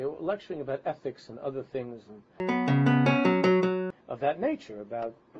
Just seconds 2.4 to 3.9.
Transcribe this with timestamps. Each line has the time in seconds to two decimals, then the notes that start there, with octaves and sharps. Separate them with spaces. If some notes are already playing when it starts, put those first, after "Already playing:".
Already playing: F#3
2.49 B3
2.68 C#3
2.86 B3
3.06 C#4
3.25 F#3
3.44 F#3
3.63 F#3